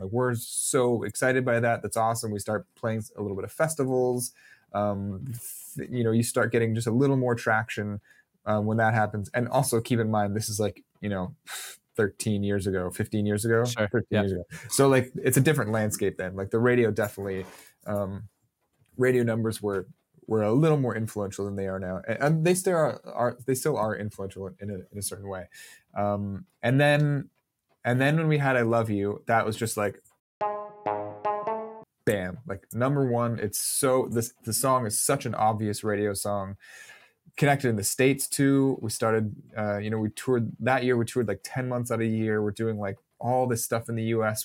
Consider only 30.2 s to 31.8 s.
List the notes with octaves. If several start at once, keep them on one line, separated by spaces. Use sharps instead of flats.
G#3
G#2
G#3
A3